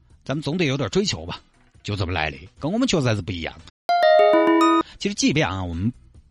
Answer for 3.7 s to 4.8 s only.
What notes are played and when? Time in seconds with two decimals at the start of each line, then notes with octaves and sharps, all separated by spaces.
3.89 F5
4.03 D#5
4.19 G#4
4.33 E4
4.47 E4
4.61 D#6